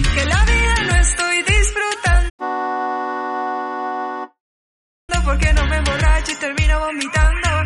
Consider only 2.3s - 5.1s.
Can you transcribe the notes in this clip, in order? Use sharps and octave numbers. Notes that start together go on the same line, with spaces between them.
B3 D4 F#4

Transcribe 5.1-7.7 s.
porque no me emborracho y termino vomitando.